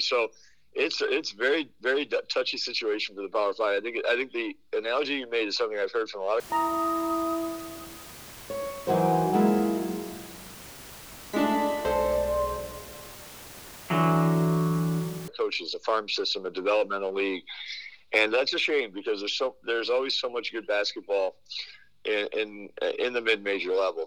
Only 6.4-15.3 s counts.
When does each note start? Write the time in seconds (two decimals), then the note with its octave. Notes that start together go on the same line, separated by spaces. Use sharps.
6.52 E4 A#5 D#6
8.50 C#5
8.87 E3 F#3 D#4 F#4 A#4 C5
9.33 F#3 G#3 A#3 E4 F4
11.33 G#3 A3 D4 A5 B6
11.60 D5
11.85 B1 G#3 A4 C5
13.90 D3 E3 F#3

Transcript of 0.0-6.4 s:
So it's it's very very touchy situation for the power five. I think i think the analogy you made is something i've heard from a lot